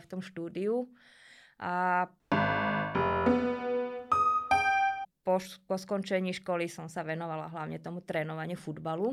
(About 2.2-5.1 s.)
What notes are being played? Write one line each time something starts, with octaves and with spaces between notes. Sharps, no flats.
G#1
F1
B3
D#6
G5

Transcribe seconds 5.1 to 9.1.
po, po skončení školy som sa venovala hlavne tomu trénovaniu futbalu.